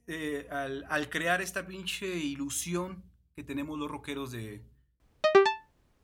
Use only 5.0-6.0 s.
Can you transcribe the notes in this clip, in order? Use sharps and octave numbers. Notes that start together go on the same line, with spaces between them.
D#5
G4
A5